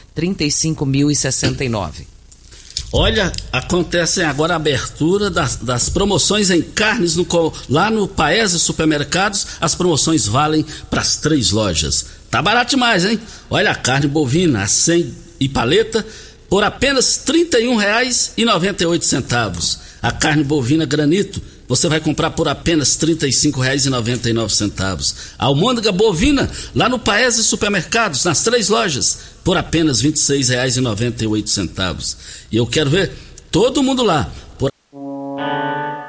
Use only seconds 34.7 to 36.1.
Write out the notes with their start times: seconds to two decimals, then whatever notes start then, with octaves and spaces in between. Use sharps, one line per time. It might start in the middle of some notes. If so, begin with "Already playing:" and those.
34.95 C#3
35.38 D3 B3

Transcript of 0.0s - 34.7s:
35.069. Olha, acontece agora a abertura das, das promoções em carnes no, lá no Paese Supermercados. As promoções valem para as três lojas. Tá barato demais, hein? Olha a carne bovina, a 100 e paleta, por apenas R$ 31,98. A carne bovina granito você vai comprar por apenas R$ 35,99. A almôndega bovina, lá no Paese Supermercados, nas três lojas, por apenas R$ 26,98. E eu quero ver todo mundo lá, por